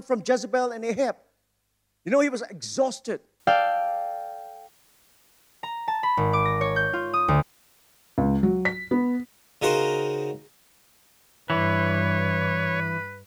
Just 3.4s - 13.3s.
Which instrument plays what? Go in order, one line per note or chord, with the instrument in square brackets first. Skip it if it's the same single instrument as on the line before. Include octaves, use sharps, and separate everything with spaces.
[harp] A4 D5 F5 G5
A#5
A5
B5
G#1
D6
A#6
C#5
G6
F4
D#6
D2
[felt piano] C#2
F#3
B6
B3
[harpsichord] C#3 D#4 F#4 A#4 C5
[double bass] G2 [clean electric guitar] E3 [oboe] B4 [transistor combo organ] C#5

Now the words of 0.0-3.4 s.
from Jezebel and Ahab, you know, he was exhausted.